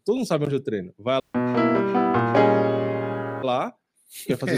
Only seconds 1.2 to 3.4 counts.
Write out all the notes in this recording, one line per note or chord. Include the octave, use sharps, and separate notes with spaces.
B2
A#3 E4
G3
B3 E4
A#2
G3 C#4 G#4 D#5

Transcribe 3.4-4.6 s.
lá, quer fazer